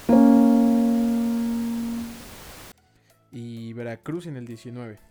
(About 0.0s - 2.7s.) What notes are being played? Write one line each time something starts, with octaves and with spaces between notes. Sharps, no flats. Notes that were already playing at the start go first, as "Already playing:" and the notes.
A#3 C#4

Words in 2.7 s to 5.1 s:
y Veracruz en el 19.